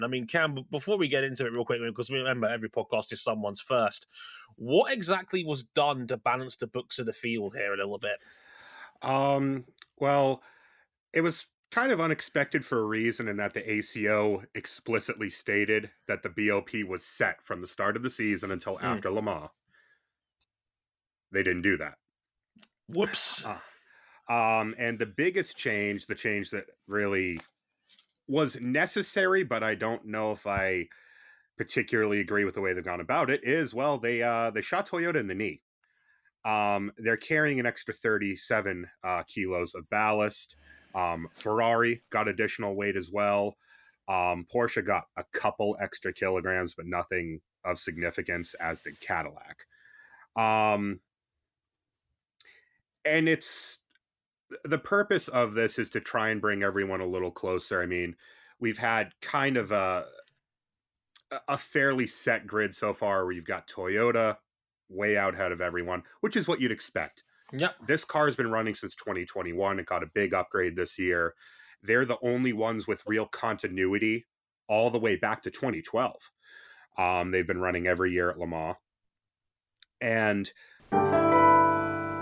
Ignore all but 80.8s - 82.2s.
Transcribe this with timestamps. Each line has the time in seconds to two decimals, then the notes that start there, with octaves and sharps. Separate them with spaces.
80.92 G2 D3 A3 G4 G5
81.12 E4 E5
81.32 B4 B5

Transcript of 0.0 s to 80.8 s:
I mean, Cam, before we get into it real quick, because remember every podcast is someone's first, what exactly was done to balance the books of the field here a little bit? Um, well, it was kind of unexpected for a reason in that the ACO explicitly stated that the BOP was set from the start of the season until hmm. after Le Mans. They didn't do that. Whoops. Uh, um, and the biggest change, the change that really was necessary, but I don't know if I particularly agree with the way they've gone about it, is well, they uh, they shot Toyota in the knee. Um, they're carrying an extra 37 uh, kilos of ballast. Um, Ferrari got additional weight as well. Um, Porsche got a couple extra kilograms, but nothing of significance, as did Cadillac. Um, and it's the purpose of this is to try and bring everyone a little closer. I mean, we've had kind of a a fairly set grid so far where you've got Toyota way out ahead of everyone, which is what you'd expect. Yeah. This car has been running since 2021. It got a big upgrade this year. They're the only ones with real continuity all the way back to 2012. Um, they've been running every year at Le Mans. And